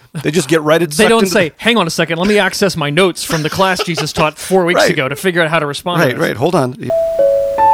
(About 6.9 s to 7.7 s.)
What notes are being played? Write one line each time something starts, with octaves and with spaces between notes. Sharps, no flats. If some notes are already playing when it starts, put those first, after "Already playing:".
Already playing: E5
C#5
A5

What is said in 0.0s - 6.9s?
They just get right. At. They don't say, "Hang on a second, let me access my notes from the class Jesus taught four weeks Right. ago to figure out how to respond." right this." right hold on